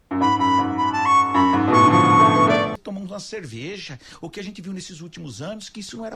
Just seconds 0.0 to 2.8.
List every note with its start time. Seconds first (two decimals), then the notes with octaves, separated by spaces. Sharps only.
0.11 F#2
0.20 G#2 B5
0.39 F#2 B5
0.58 G#2
0.77 B5
0.92 A5
1.05 C#6
1.34 F#2 B5
1.53 G#2
1.68 B2
1.72 A2 C#6
1.85 D3
1.91 F3 C#6
2.19 A3
2.34 B3
2.47 A3 D5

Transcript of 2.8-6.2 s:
tomar uma cerveja. O que a gente viu nesses últimos anos, que isso não era